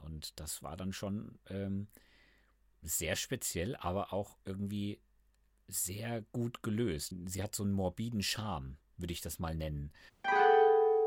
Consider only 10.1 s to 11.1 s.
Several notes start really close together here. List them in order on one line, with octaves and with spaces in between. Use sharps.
G5 B5 G#4 F#5 A4